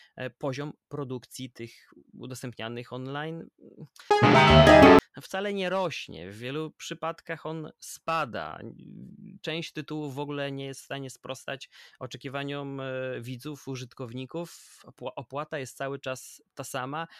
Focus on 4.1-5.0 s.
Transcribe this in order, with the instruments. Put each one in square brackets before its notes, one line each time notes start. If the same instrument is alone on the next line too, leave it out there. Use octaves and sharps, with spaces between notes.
[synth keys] G#4 G#5
[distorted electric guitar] B2 D4 [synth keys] G#3
[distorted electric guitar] G4 A#5 [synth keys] E5 G5 D#6
[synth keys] D#2 E5
[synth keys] G3 G4 G#4 [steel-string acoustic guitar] D#4 E5
[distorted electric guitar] C#4 F#4 [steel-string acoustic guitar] A4